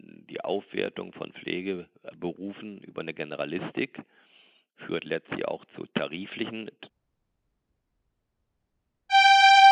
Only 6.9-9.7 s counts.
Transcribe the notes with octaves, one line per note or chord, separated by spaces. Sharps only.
G5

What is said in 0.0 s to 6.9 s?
die Aufwertung von Pflegeberufen über eine Generalistik führt letztlich auch zu tariflichen